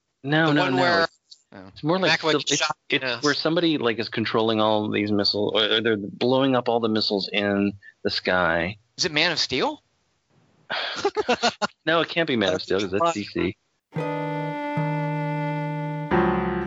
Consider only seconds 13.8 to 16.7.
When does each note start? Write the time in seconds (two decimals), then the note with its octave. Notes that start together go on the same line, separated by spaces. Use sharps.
13.96 D#3 D4 B4 D#5
14.77 D#3
16.11 C#2 F3 F#3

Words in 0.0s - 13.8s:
No, the no, one no. where it's more like Mac it's, shot- it's yeah. where somebody like is controlling all these missiles, or they're blowing up all the missiles in the sky. Is it Man of Steel? No, it can't be Man of Steel because that's DC.